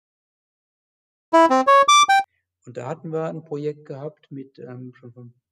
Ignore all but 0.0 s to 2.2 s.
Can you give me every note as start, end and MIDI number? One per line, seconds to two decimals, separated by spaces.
1.33 1.46 64
1.50 1.61 60
1.67 1.82 73
1.88 2.03 86
2.09 2.19 79